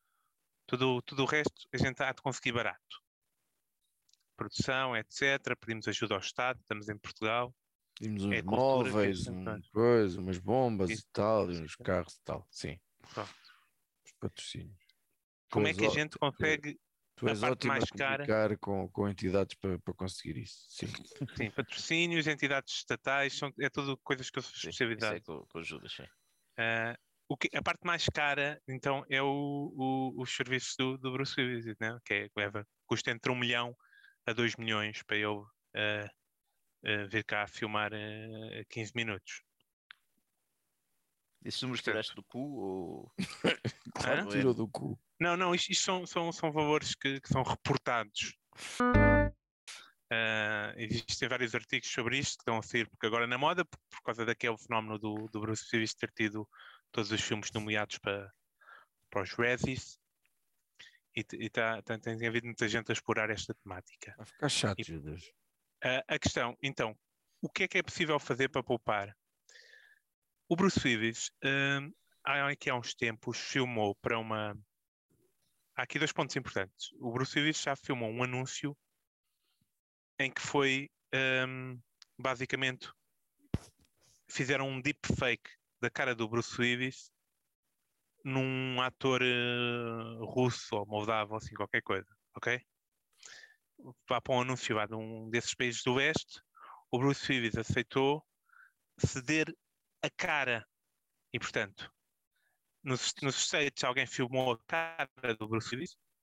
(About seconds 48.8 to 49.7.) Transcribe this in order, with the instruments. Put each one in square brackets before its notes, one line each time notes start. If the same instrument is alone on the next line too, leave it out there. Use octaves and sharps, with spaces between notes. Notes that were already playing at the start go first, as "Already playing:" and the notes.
Already playing: [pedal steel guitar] B3
[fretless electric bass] G#1 G#2 [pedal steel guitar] D4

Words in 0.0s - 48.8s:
Tudo, tudo o resto a gente há de conseguir barato. Produção, etc. Pedimos ajuda ao Estado, estamos em Portugal. Tínhamos uns É cultura móveis, é um coisa, umas bombas Isso. e tal, e uns carros e tal. Sim, Pronto. os patrocínios. Tu Como é és que a gente consegue, Tu a és parte ótimo a mais cara- comunicar com, com entidades para, para conseguir isso. Sim. sim, patrocínios, entidades estatais, são, é tudo coisas que eu sou Sim, especialidade. Isso é com, com ajuda, sim. Ah, o que, a parte mais cara, então, é o, o- os serviços do, do Bruce Willis, né? que é, leva, custa entre 1 milhão a 2 milhões para ele ah, ah, vir cá filmar ah, 15 minutos. Esses números tiraste do cu ou. Claro, que tirou do cu. Não, não, isto, isto são, são, são valores que, que são reportados.